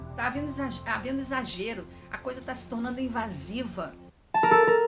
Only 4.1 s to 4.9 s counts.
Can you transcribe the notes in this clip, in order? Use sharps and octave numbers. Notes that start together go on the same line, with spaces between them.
A5
A#4
A4
A#4